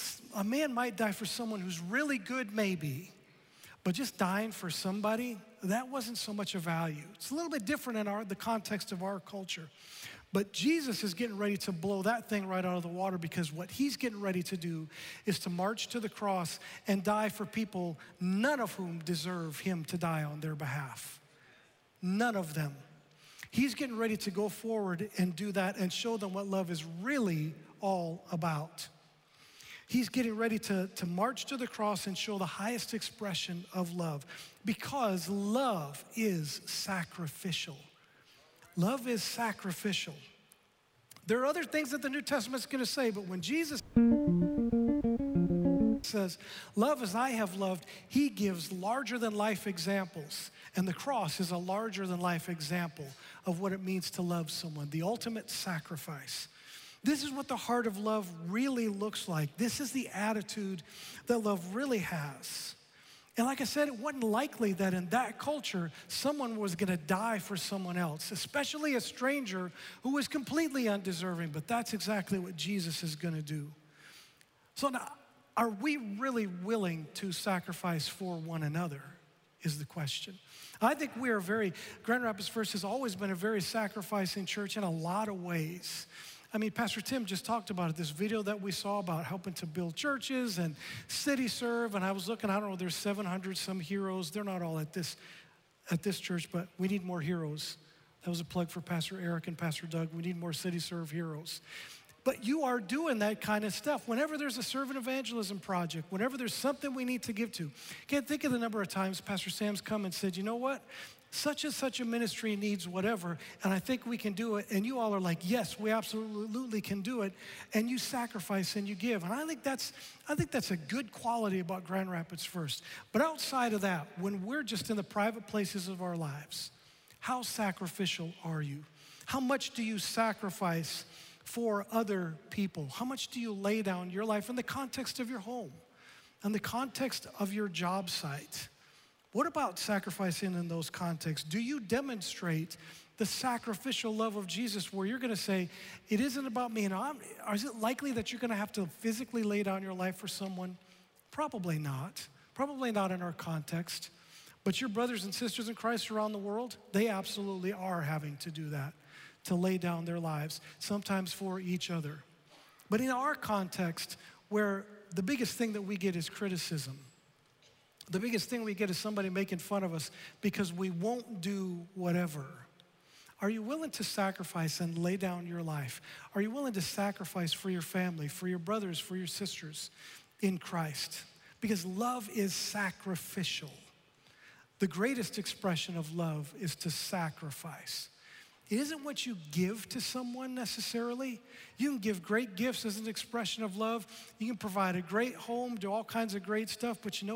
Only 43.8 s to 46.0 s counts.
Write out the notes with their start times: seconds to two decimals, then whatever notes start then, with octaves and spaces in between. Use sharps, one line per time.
43.96 A#3
44.11 D4
44.27 F3
44.42 D4
44.58 A#3
44.72 A#3
44.88 D4
45.04 A#3
45.19 C#4
45.35 F3
45.50 F3
45.65 C#4
45.80 A3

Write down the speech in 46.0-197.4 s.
says, Love as I have loved, he gives larger than life examples. And the cross is a larger than life example of what it means to love someone, the ultimate sacrifice. This is what the heart of love really looks like. This is the attitude that love really has. And like I said, it wasn't likely that in that culture someone was going to die for someone else, especially a stranger who was completely undeserving. But that's exactly what Jesus is going to do. So now, are we really willing to sacrifice for one another? Is the question. I think we are very, Grand Rapids First has always been a very sacrificing church in a lot of ways. I mean, Pastor Tim just talked about it, this video that we saw about helping to build churches and CityServe. And I was looking, I don't know, there's 700 some heroes. They're not all at this, at this church, but we need more heroes. That was a plug for Pastor Eric and Pastor Doug. We need more CityServe heroes. But you are doing that kind of stuff. Whenever there's a servant evangelism project, whenever there's something we need to give to, can't think of the number of times Pastor Sam's come and said, you know what? Such and such a ministry needs whatever, and I think we can do it. And you all are like, yes, we absolutely can do it. And you sacrifice and you give. And I think that's, I think that's a good quality about Grand Rapids First. But outside of that, when we're just in the private places of our lives, how sacrificial are you? How much do you sacrifice for other people? How much do you lay down your life in the context of your home, in the context of your job site? What about sacrificing in those contexts? Do you demonstrate the sacrificial love of Jesus where you're going to say, it isn't about me? And I'm, is it likely that you're going to have to physically lay down your life for someone? Probably not. Probably not in our context. But your brothers and sisters in Christ around the world, they absolutely are having to do that, to lay down their lives, sometimes for each other. But in our context, where the biggest thing that we get is criticism, the biggest thing we get is somebody making fun of us because we won't do whatever. Are you willing to sacrifice and lay down your life? Are you willing to sacrifice for your family, for your brothers, for your sisters in Christ? Because love is sacrificial. The greatest expression of love is to sacrifice. It isn't what you give to someone necessarily. You can give great gifts as an expression of love. You can provide a great home, do all kinds of great stuff, but you know